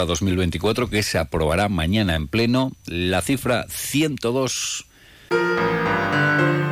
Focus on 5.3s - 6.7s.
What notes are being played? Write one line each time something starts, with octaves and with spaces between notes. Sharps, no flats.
F3 A#4
A1
G2
D3
F3 C5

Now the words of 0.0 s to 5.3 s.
2024 que se aprobará mañana en pleno. La cifra 102